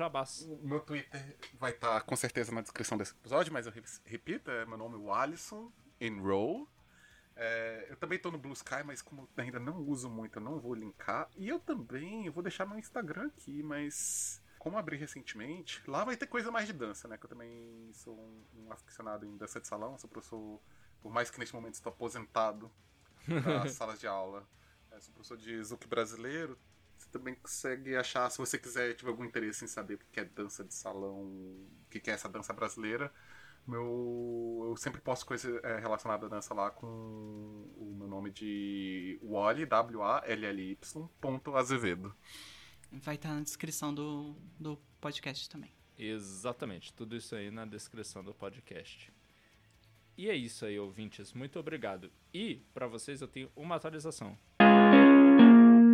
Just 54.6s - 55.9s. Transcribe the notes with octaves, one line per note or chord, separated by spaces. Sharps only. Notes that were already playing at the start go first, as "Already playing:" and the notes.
Already playing: G#3 F4 G#4
C#4
A#3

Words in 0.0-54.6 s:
jabás. O meu Twitter vai estar com certeza na descrição desse episódio, mas eu re- repito, é meu nome é Wallison Enroll. É, eu também tô no Blue Sky, mas como ainda não uso muito, eu não vou linkar. E eu também, vou deixar meu Instagram aqui, mas como abri recentemente, lá vai ter coisa mais de dança, né? Que eu também sou um, um aficionado em dança de salão, sou professor, por mais que neste momento estou aposentado das salas de aula. É, sou professor de Zouk brasileiro. Você também consegue achar, se você quiser, tiver algum interesse em saber o que é dança de salão, o que é essa dança brasileira. Meu, eu sempre posto coisa é, relacionada à dança lá com o meu nome de Wally, W-A-L-L-Y, ponto Azevedo. Vai estar na descrição do, do podcast também. Exatamente, tudo isso aí na descrição do podcast. E é isso aí, ouvintes. Muito obrigado. E, pra vocês, eu tenho uma atualização.